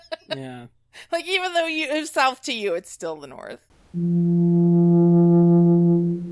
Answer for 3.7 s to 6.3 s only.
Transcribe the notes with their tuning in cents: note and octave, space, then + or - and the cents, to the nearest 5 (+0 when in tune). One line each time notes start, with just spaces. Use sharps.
F3 -30